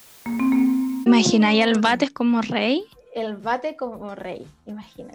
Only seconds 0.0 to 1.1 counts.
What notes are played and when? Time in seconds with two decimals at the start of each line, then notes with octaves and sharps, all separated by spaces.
0.26 A#3
0.40 C4
0.52 A#3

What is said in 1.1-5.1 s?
¿Imagináis al Bates como rey? El Bate como rey, imagínate.